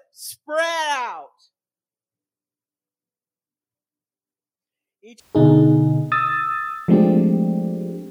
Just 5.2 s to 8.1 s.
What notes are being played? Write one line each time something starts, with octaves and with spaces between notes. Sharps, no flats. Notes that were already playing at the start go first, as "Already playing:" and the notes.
B2 D3 D#4 G#4
D#6 E6 A6
F3 G#3 A3 C4 D4 G4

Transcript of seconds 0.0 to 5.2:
spread out. Each